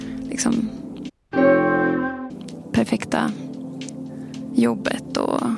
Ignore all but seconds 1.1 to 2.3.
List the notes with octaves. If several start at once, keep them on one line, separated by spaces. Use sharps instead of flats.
F1 C4 G4 C#5